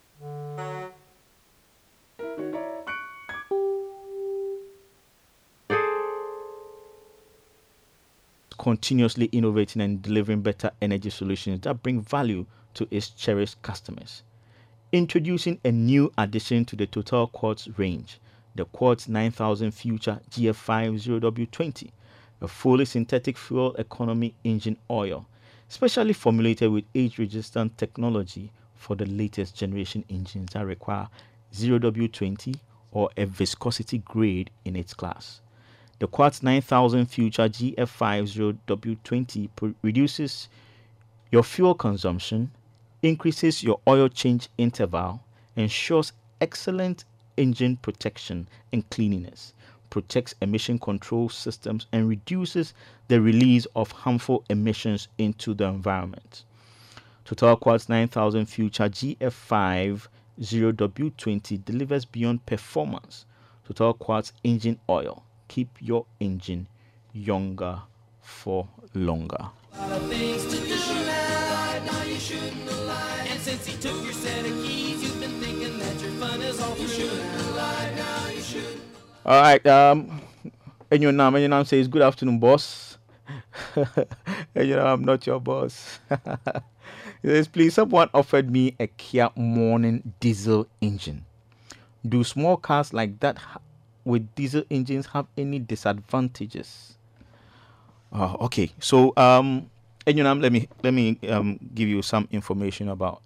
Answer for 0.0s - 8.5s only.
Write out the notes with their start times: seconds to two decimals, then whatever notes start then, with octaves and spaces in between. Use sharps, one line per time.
0.16 D3
0.57 F#3
2.19 E4 A#4
2.37 D#3 F#4 C#5
2.52 E4 C#5 D5 A#5
2.87 C#6 F#6 C#7 D7
3.29 D6 G#6
3.51 G4
5.70 G#4 A4 C5 D5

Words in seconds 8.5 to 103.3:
continuously innovating and delivering better energy solutions that bring value to its cherished customers. Introducing a new addition to the Total Quartz range, the Quartz 9000 Future GF5 0W20, a fully synthetic fuel economy engine oil, specially formulated with age-resistant technology for the latest generation engines that require 0W20 or a viscosity grade in its class. The Quartz 9000 Future GF5 0W20 reduces your fuel consumption, increases your oil change interval, ensures excellent engine protection and cleanliness, protects emission control systems, and reduces the release of harmful emissions into the environment. Total Quartz 9000 Future GF5 0W20 delivers beyond performance. Total Quartz engine oil. Keep your engine younger for longer. All right. Um, Enyonam, your name says, Good afternoon, boss. and you know, I'm not your boss. He says, Please, someone offered me a Kia Morning diesel engine. Do small cars like that ha- with diesel engines have any disadvantages? Uh, okay, so um, and you know, let me let me um, give you some information about